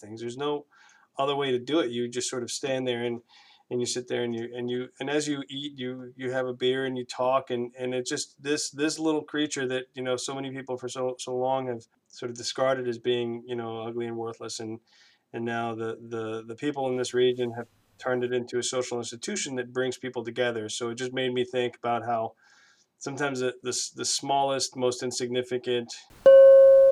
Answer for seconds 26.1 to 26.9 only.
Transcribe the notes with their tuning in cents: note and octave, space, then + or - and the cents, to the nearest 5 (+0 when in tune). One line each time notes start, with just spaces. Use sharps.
C#5 -45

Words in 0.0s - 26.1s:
things. There's no other way to do it. You just sort of stand there and and you sit there and you and you and as you eat you you have a beer and you talk and and it just this this little creature that you know so many people for so so long have sort of discarded as being you know ugly and worthless and and now the the the people in this region have turned it into a social institution that brings people together. So it just made me think about how sometimes the the, the smallest, most insignificant,